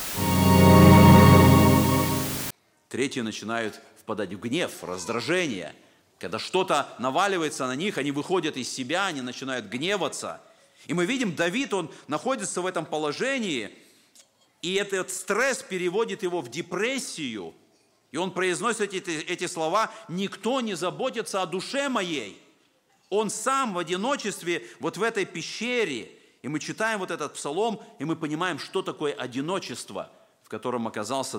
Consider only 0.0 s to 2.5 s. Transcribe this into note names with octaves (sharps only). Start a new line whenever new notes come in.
F#2 C3 D#3 G#3 A#5 C#6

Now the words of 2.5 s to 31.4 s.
Третьи начинают впадать в гнев, раздражение. Когда что-то наваливается на них, они выходят из себя, они начинают гневаться– и мы видим, Давид, он находится в этом положении, и этот стресс переводит его в депрессию. И он произносит эти, эти слова, никто не заботится о душе моей. Он сам в одиночестве вот в этой пещере. И мы читаем вот этот псалом, и мы понимаем, что такое одиночество, в котором оказался